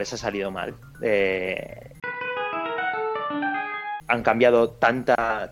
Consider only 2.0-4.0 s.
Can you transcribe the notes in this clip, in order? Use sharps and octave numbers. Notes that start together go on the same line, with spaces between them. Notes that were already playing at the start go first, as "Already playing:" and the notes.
B4
B4
G#4
E4
A#4
F#5
A4
D5
D4
G5
G#4
G#5